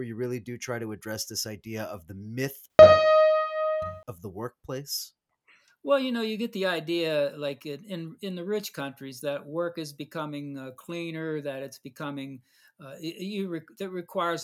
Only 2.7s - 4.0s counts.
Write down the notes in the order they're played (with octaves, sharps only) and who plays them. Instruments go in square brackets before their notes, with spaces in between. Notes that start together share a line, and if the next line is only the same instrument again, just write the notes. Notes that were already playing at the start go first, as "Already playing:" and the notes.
[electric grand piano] D#5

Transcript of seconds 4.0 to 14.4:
of the workplace? Well, you know, you get the idea, like in in the rich countries, that work is becoming uh, cleaner, that it's becoming uh, you that requires